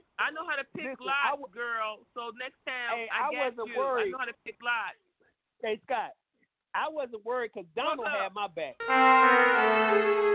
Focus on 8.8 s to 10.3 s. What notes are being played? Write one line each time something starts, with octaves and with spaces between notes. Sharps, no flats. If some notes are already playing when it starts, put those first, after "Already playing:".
Already playing: A#4
C4
B3
A3 A4
G#4